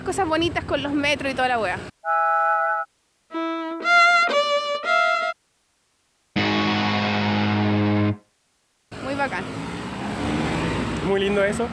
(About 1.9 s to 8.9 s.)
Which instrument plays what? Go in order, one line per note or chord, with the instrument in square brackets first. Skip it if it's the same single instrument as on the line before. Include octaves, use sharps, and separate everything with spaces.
[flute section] E5 G#5 E6 F#6
[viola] E4
F5
D5
E5 F5
[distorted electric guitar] G#2 F#4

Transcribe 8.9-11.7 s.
Muy bacán. Muy lindo eso.